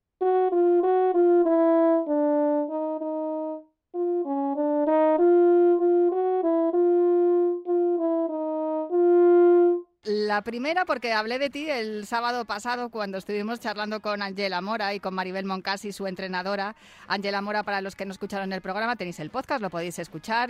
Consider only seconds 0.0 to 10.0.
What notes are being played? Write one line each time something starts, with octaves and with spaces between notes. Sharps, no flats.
F#4
F4
F#4
F4
E4
D4
D#4
D#4
F4
C#4
D4
D#4
F4
F4
F#4
E4
F4
F4
E4
D#4
F4